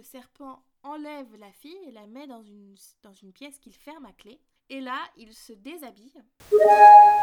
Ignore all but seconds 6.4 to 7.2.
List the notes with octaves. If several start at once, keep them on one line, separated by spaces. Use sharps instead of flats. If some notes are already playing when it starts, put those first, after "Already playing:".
G#4
D#5
G#5